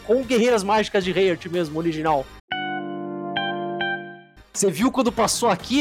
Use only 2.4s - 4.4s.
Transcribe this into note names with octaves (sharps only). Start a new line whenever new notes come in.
D3 G3 A#3 D4 F4 F#5
G5
G5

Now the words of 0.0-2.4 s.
com Guerreiras Mágicas de Heart mesmo, original.